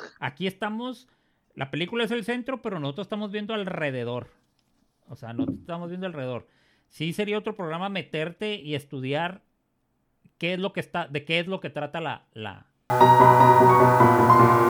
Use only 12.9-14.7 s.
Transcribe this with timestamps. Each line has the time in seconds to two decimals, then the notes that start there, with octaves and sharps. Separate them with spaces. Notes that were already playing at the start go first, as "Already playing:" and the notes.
Already playing: B2 G#5
13.01 B2 A#5
13.20 B2 B5
13.40 B2 A#5
13.60 B2
13.69 C#6
13.80 B2
14.00 A#2 B5
14.18 A#2
14.29 C6
14.39 A#2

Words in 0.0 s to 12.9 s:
Aquí estamos, la película es el centro, pero nosotros estamos viendo alrededor. O sea, nosotros estamos viendo alrededor. Sí sería otro programa meterte y estudiar qué es lo que está, de qué es lo que trata la, la,